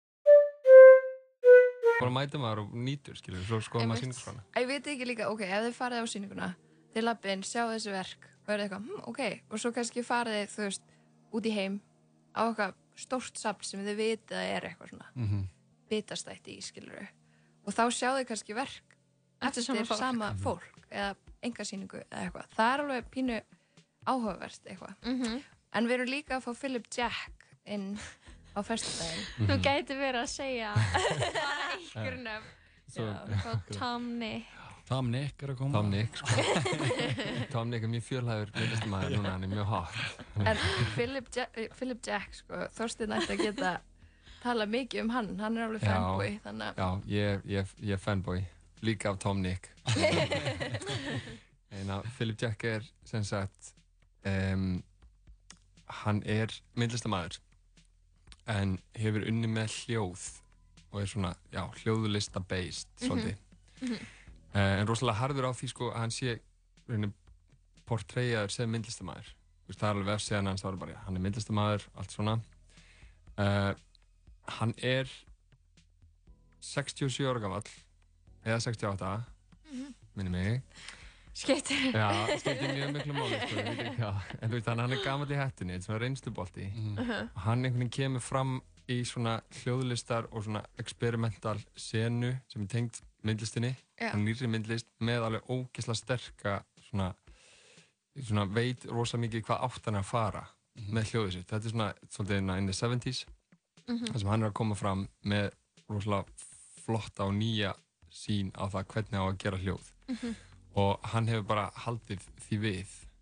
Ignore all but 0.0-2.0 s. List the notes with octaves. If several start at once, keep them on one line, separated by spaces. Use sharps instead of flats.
D5
C5
B4
A#4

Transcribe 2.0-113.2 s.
bara mætir maður og nýtur, skilur, svo skoðum maður sýningu svona Ég veit ekki líka, ok, ef þið farið á sýninguna þið lappin, sjá þessi verk og verðið eitthvað, hm, ok, og svo kannski farið þið, þú veist, út í heim á eitthvað stórt safn sem þið vitið að er eitthvað svona Mhm. bitastætti í, skilur og þá sjá þið kannski verk Eftir eftir, sama fólk. sama Mhm. fólk eða engasýningu eða eitthvað það er alveg pínu áhugavert eitthvað Mhm. en við erum líka að fá Philip Jack inn á festudaginn Þú gæti verið að segja bara Já, frá Tom Nick. Tom Nick er að koma. Tom Nick, sko. Tom Nick er mjög fjölhæður myndlistamæður núna, hann er mjög hot. En Philip Jack, Philip Jack sko, Þorstein ætti að geta tala mikið um hann, hann er alveg fanboy þannig að Já, ég, ég, ég er fanboy líka af Tom Nick. En að Philip Jack er sem sagt um, hann er myndlistamæður en hefur unni með hljóð og er svona, já, hljóðlista based svolítið. Mhm. uh, en rosalega harður á því sko að hann sé rauninni portreyjaður sem myndlistamæður það er alveg vefsíðan hans, það er bara, já, hann er myndlistamæður allt svona. Uh, hann er 67 ára gamall eða 68 Mhm. minni mig Skiptir Já, skiptir mjög miklu máli sko, ég veit ekki hvað. en þú veist, hann hann er gamall í hættunni þetta er svona reynslubolti Mhm. og hann einhvern veginn kemur fram í svona hljóðlistar og svona experimental senu sem er tengt myndlistinni Já. og nýri myndlist með alveg ógeðslega sterka svona, svona veit rosa mikið hvað átt hann er að fara með hljóðið sitt þetta er svona svolítið inn in the 70s Mhm. þar sem hann er að koma fram með rosalega flotta og nýja sín á það hvernig á að gera hljóð Mhm. Og hann hefur bara haldið því við